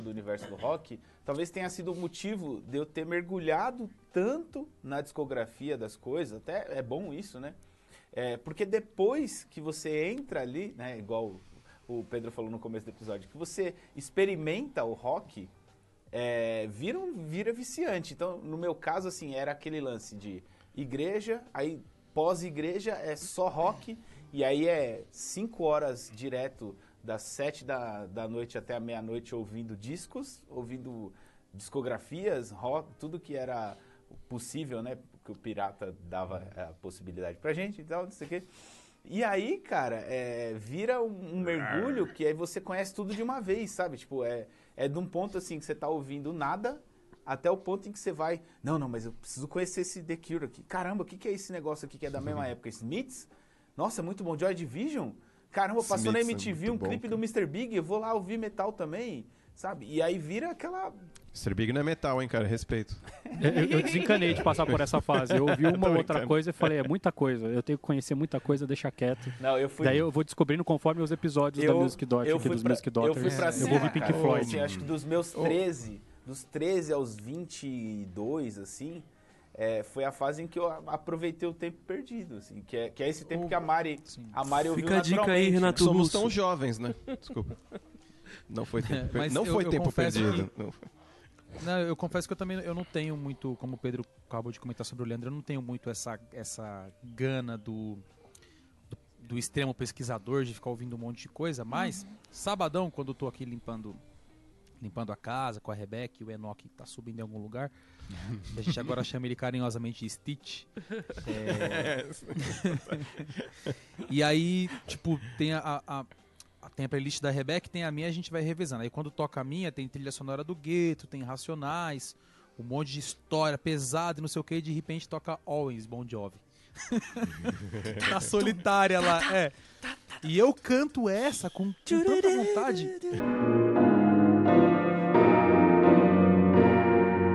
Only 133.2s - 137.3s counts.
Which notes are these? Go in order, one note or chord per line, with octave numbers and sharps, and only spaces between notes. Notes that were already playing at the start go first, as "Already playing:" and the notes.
Already playing: B2 G#3 B3 D4
A#2
G#2 D3 G#3 B3 F4
F3 B3 D4 F4
F#2 A#2 F#3 A#3 D#4
F2
F#2 F3 B3 D4
A#2 F#3 A#3
F#2